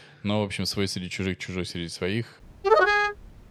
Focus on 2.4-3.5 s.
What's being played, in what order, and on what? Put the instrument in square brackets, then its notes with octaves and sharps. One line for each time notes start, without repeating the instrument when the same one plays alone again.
[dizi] G4
A4
D#5
F#4
G#4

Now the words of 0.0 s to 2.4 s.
Но, в общем, свой среди чужих, чужой среди своих.